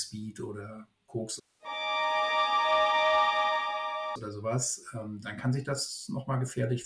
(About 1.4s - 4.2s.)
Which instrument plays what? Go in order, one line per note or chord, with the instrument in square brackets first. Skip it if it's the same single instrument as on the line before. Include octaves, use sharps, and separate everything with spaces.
[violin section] D#5 G#5 A#5 D6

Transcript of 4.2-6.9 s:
oder sowas, ähm, dann kann sich das nochmal gefährlich